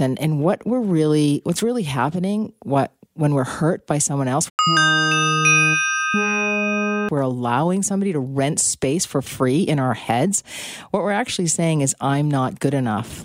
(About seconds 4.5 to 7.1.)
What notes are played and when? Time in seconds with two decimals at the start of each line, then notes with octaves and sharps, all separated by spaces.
4.59 D#6
4.67 E3
4.77 D#3 G6
5.11 E7
5.45 D#7
6.14 G#3